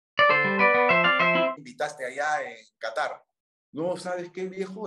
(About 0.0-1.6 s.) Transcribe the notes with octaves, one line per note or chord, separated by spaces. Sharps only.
D5
D3 A4 C5
G3
B3 B4 D5
B3
F3 C5 E5
C4 D5 F5
F3 C5 E5
C4 E4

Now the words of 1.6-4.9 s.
invitaste allá en Qatar. No, ¿sabes qué viejo?